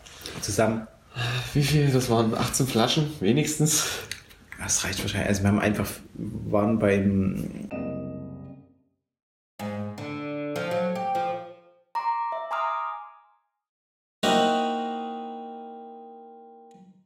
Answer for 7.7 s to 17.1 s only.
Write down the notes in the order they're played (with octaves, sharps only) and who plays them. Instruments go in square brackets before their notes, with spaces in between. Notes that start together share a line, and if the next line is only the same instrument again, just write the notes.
[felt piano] F#1 C2 D#5 E7
[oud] G#2
D3
F3
F#3
G4
F3
[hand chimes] A#5 C6 D6
E5
G#5 A#5 C6 D6 D#6 F6
[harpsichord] A#3 C4 D#4 E4 F#4 D#5